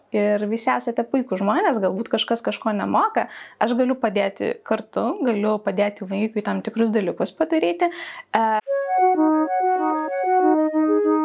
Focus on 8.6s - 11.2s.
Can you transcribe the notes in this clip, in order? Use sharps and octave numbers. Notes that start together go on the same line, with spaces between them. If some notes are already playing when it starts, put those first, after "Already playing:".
C#5
F#5
F#4
D#4
C#5
F#5
F#4
D#4
C#5
F#5
F#4
D#4
D#5
D#4
G#4
D#4